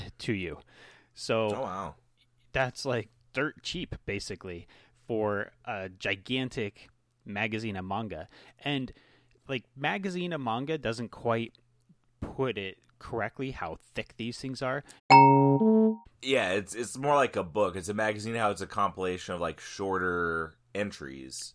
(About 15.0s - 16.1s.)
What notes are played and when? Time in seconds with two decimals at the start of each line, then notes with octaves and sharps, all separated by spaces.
15.10 C#3 G5 A#5
15.60 A3